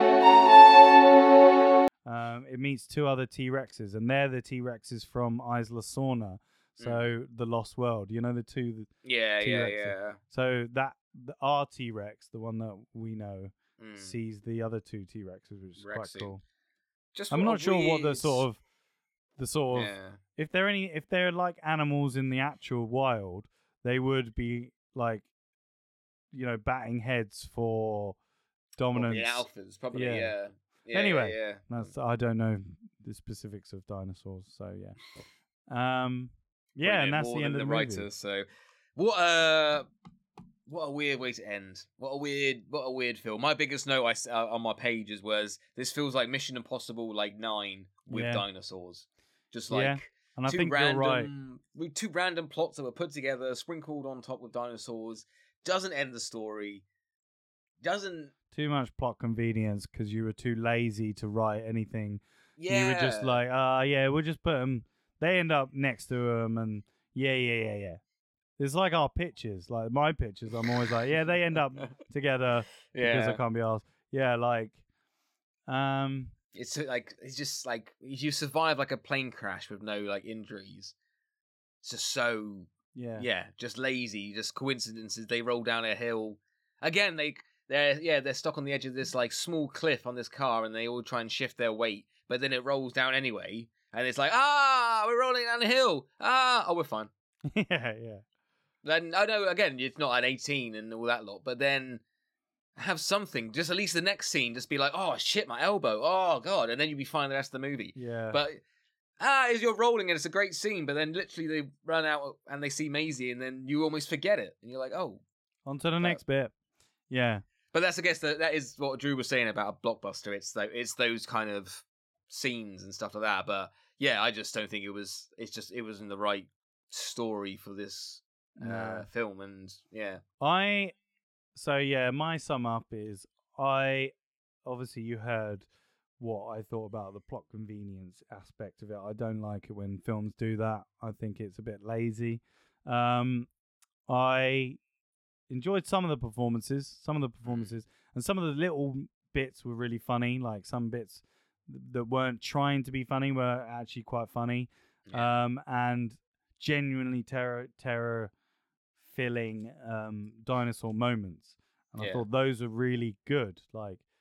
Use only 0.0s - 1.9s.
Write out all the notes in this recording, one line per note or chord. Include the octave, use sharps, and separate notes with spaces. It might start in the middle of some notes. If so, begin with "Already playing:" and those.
Already playing: A3 C#4 F#4 A4
A#5
C#4 F#4 A4 A5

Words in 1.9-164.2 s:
Um, it meets two other T Rexes, and they're the T Rexes from Isla Sorna. So the Lost World, you know the two. That, yeah, yeah, T-Rex. yeah. so that the our T Rex, the one that we know, Mm. sees the other two T Rexes, which is quite cool. Just I'm not sure what the sort of the sort of yeah. if they're any if they're like animals in the actual wild, they would be like you know batting heads for dominance. Probably alphas, probably. Yeah. Yeah. yeah. Anyway. yeah. That's I don't know the specifics of dinosaurs, so yeah. Um yeah, and that's the end of the writer. movie. So, what a what a weird way to end. What a weird, what a weird film. My biggest note I uh, on my pages was this feels like Mission Impossible like nine with Yeah. dinosaurs. Just like And I two think random, you're right. two random plots that were put together, sprinkled on top with dinosaurs. Doesn't end the story. Doesn't. Too much plot convenience because you were too lazy to write anything. Yeah. You were just like, ah, yeah, we'll just put them. They end up next to them, and yeah, yeah, yeah, yeah. It's like our pictures, like my pictures. I'm always like, yeah, they end up together because I can't be asked. Yeah, like, um, It's like it's just like you survive like a plane crash with no like injuries. it's just so Yeah. yeah, just lazy, just coincidences. They roll down a hill. Again, they they're yeah, they're stuck on the edge of this like small cliff on this car and they all try and shift their weight, but then it rolls down anyway. And it's like, ah, we're rolling down a hill. Ah, oh, we're fine. yeah, yeah. Then I know again, it's not an eighteen and all that lot, but then have something. Just at least the next scene, just be like, oh shit, my elbow. Oh god, and then you'd be fine the rest of the movie. Yeah. But ah, as you're rolling and it's a great scene, but then literally they run out and they see Maisie, and then you almost forget it, and you're like, oh. On to the next bit. Yeah. But that's I guess that that is what Drew was saying about a blockbuster. It's tho- it's those kind of scenes and stuff like that. But yeah, I just don't think it was. It's just it wasn't the right story for this uh, No. film, and yeah, I so yeah, my sum up is I obviously you heard what I thought about the plot convenience aspect of it. I don't like it when films do that. I think it's a bit lazy. Um I enjoyed some of the performances, some of the performances, and some of the little bits were really funny. Like some bits that weren't trying to be funny were actually quite funny Yeah. um, and genuinely terror terror filling um, dinosaur moments. And I Yeah. thought those were really good. Like